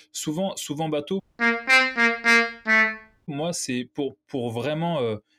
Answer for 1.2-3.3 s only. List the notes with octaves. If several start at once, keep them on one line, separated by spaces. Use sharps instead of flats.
A#3
C4
A#3
A#3
A3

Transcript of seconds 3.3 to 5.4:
Moi, c'est pour pour vraiment euh,